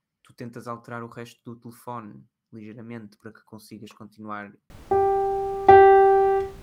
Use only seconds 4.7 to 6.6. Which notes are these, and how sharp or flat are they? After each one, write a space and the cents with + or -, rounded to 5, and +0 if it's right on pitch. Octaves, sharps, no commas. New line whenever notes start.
G4 +0
G4 -10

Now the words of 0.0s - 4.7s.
tu tentas alterar o resto do telefone ligeiramente para que consigas continuar,